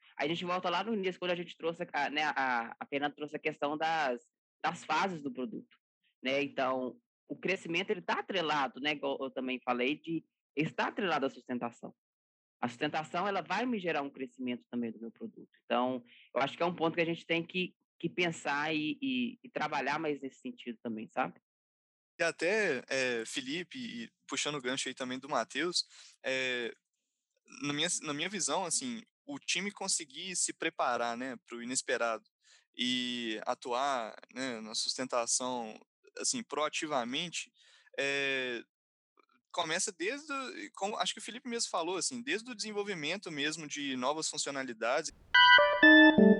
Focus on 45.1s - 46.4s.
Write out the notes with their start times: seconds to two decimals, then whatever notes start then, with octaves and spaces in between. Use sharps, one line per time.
45.35 B5 F#6 G6
45.58 D5
45.83 D#4 A5 A6
46.18 G3 A3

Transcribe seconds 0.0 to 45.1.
A gente volta lá no início, quando a gente trouxe, a, né, a, a Fernanda trouxe a questão das, das fases do produto, né? Então, o crescimento, ele está atrelado, né? Igual eu também falei, de está atrelado à sustentação. A sustentação, ela vai me gerar um crescimento também do meu produto. Então, eu acho que é um ponto que a gente tem que que pensar e, e, e trabalhar mais nesse sentido também, sabe? E até, é, Felipe, puxando o gancho aí também do Matheus, é, na, minha, na minha visão, assim, o time conseguir se preparar né, para o inesperado e atuar né, na sustentação assim proativamente é, começa desde como acho que o Felipe mesmo falou assim desde o desenvolvimento mesmo de novas funcionalidades.